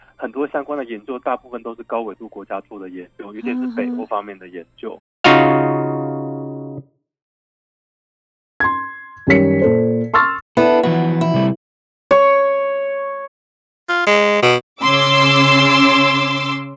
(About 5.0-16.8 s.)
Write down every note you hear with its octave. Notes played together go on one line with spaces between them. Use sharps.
C#3 D#4 F4 F#4 F5
C6 G#6
F#2 D#3 G3 C#5 B6 C#7
A#2 A4 C5
C6 C#6 E6 F6 A6
B3 D4 E4 A4
E3 F3 B3 F#4
E4
C3 G3 A3
C#5
F4
G#3
B2
C#3 C#4 C6 D6 E6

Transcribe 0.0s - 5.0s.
很多相关的研究，大部分都是高纬度国家做的研究，尤其是北欧方面的研究。